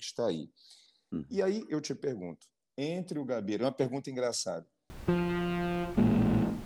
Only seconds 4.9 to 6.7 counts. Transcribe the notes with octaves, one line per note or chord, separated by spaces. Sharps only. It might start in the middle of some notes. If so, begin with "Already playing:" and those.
F3
A1 A#2 G#3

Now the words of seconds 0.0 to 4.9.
está aí. Uhum. E aí eu te pergunto, entre o Gabeira, uma pergunta engraçada,